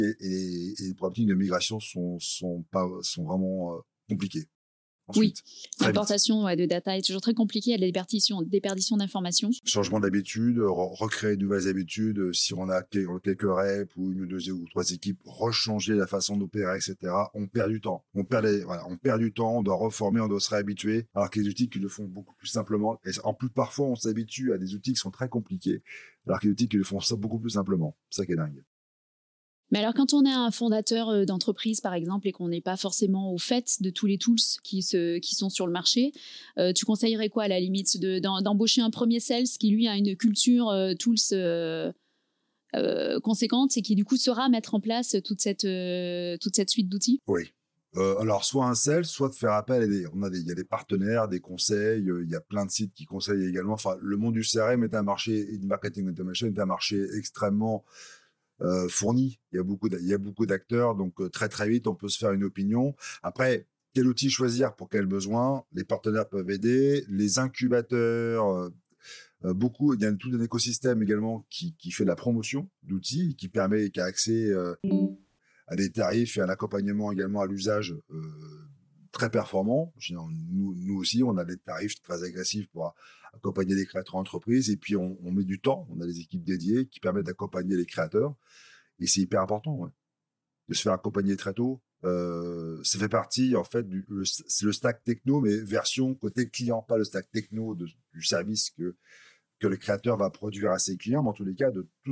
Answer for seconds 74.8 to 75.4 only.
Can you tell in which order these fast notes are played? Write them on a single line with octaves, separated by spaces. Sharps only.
G3 F#3 D4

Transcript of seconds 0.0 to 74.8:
Et, et, les problématiques de migration sont, sont pas, sont vraiment compliquées oui, l'importation de data est toujours très compliquée. Il y a des déperditions, déperdition d'informations. Changement d'habitude, recréer de nouvelles habitudes. Si on a quelques reps ou une ou deux ou trois équipes, rechanger la façon d'opérer, etc. On perd du temps. On perd, voilà, on perd du temps. On doit reformer, on doit se réhabituer. Alors que les outils qui le font beaucoup plus simplement. Et en plus, parfois, on s'habitue à des outils qui sont très compliqués. Alors que les outils qui le font ça beaucoup plus simplement. C'est ça qui est dingue. Mais alors, quand on est un fondateur euh, d'entreprise, par exemple, et qu'on n'est pas forcément au fait de tous les tools qui, sont sur le marché, euh, tu conseillerais quoi à la limite d'embaucher un premier sales qui, lui, a une culture euh, tools conséquente et qui du coup saura mettre en place toute cette, suite d'outils? Oui. alors, soit un sel, soit de faire appel à des, on a des, il y a des partenaires, des conseils, il y a plein de sites qui conseillent également. Enfin, le monde du CRM est un marché, et du marketing automation est un marché extrêmement euh, fourni. Il y a beaucoup, il y a beaucoup d'acteurs, donc euh, très très vite on peut se faire une opinion. Après, quel outil choisir pour quel besoin Les partenaires peuvent aider, les incubateurs. Euh, euh, beaucoup, il y a tout un écosystème également qui, qui fait de la promotion d'outils, qui permet, qui a accès